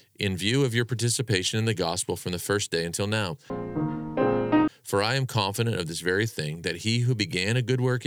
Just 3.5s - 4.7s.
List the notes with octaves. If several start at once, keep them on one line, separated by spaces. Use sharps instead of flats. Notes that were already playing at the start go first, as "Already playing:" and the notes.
Already playing: A#2 F3 G#3 C4
D#3 A#3
A#2 G#3 C4
D#4